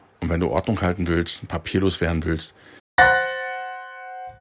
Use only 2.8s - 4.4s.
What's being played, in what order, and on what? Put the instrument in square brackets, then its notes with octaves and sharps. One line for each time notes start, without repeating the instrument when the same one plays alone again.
[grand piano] C5 F#5 F#6 A6 A#6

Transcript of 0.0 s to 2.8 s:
Und wenn du Ordnung halten willst, papierlos werden willst,